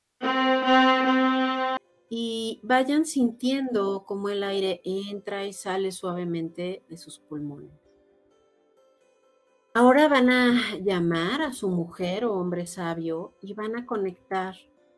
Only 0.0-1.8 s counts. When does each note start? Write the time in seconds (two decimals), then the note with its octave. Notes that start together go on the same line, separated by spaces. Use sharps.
0.22 C4
0.65 C4
1.07 C4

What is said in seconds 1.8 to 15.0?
y vayan sintiendo cómo el aire entra y sale suavemente de sus pulmones. Ahora van a llamar a su mujer o hombre sabio y van a conectar